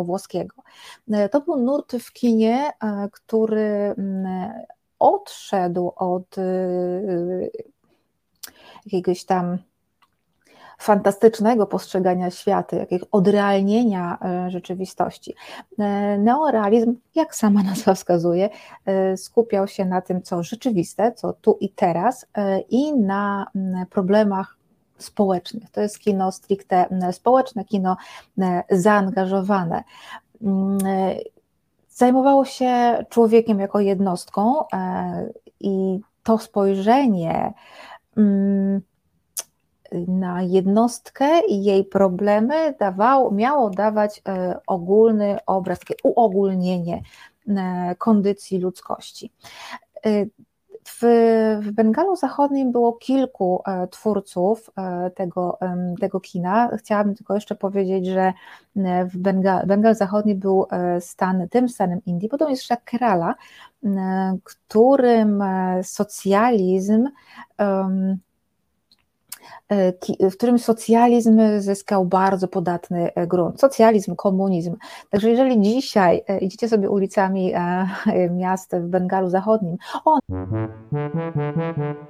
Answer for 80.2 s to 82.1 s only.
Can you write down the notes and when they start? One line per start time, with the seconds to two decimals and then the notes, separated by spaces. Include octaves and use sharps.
80.29 F#2
80.50 A2
80.92 D3
81.14 E3
81.35 D3
81.56 E3
81.77 D3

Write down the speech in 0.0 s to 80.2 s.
włoskiego. Y, to był nurt w kinie, który mm, odszedł od jakiegoś tam fantastycznego postrzegania świata, jakiegoś odrealnienia rzeczywistości. Neorealizm, jak sama nazwa wskazuje, skupiał się na tym, co rzeczywiste, co tu i teraz i na mm, problemach społecznych. To jest kino stricte społeczne, kino zaangażowane. Zajmowało się człowiekiem jako jednostką e, i to spojrzenie na jednostkę i jej problemy dawało, miało dawać e, ogólny obraz, takie uogólnienie e, kondycji ludzkości. W, w Bengalu Zachodnim było kilku e, twórców e, tego, tego kina. Chciałabym tylko jeszcze powiedzieć, że e, w Bengal, Bengal Zachodni był stan, tym stanem Indii, podobnie jest jeszcze Kerala, którym socjalizm w którym socjalizm zyskał bardzo podatny e, grunt. Socjalizm, komunizm. Także jeżeli dzisiaj e, idziecie sobie ulicami miast w Bengalu Zachodnim, o